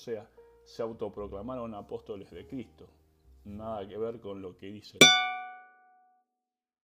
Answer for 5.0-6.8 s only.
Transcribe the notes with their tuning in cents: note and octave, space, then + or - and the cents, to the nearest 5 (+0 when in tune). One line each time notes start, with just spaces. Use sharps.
F#5 +0 D6 -5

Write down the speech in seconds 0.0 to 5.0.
sea se autoproclamaron apóstoles de Cristo. Nada que ver con lo que dice